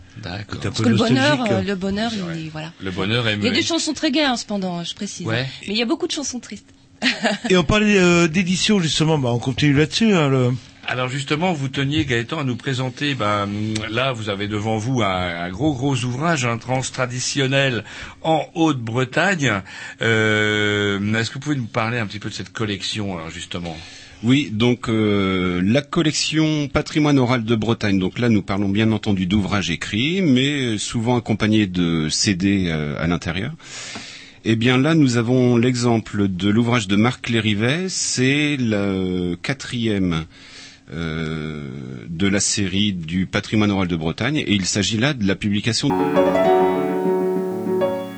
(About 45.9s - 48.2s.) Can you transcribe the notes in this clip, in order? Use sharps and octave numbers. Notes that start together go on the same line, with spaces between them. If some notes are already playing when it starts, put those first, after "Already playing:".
Already playing: F#2 G#5
D3
F#2 C#5
F#2 D5
E5
F#3 F#5
F#2
D3
F#3
F#3
F#3
F#3
A2
F#3
F#2 C#5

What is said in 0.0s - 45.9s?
D'accord. Parce que le bonheur, euh, le bonheur, il, voilà. Le bonheur est... Il y a des chansons très gaies, hein, cependant, je précise. Ouais. Mais il y a beaucoup de chansons tristes. Et on parlait euh, d'édition justement, bah on continue là-dessus. Hein, le... Alors justement, vous teniez Gaëtan à nous présenter. Ben là, vous avez devant vous un, un gros gros ouvrage, un trans traditionnel en Haute-Bretagne. Euh, Est-ce que vous pouvez nous parler un petit peu de cette collection, alors, justement? Oui, donc euh, la collection Patrimoine oral de Bretagne. Donc là, nous parlons bien entendu d'ouvrages écrits, mais souvent accompagnés de CD euh, à l'intérieur. Eh bien là, nous avons l'exemple de l'ouvrage de Marc Lérivet. C'est le quatrième euh, de la série du patrimoine oral de Bretagne, et il s'agit là de la publication